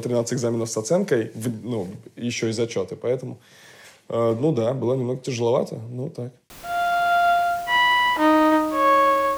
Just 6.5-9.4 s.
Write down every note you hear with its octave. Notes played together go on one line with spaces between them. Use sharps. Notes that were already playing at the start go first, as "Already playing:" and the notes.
F5
B5
D#4
C#5